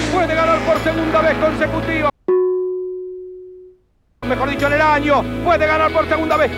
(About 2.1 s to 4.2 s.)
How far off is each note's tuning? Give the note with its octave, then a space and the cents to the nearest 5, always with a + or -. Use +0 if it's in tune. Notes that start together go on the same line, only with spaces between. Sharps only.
F#4 -10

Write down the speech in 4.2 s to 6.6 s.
Mejor dicho, en el año. Puede ganar por segunda vez.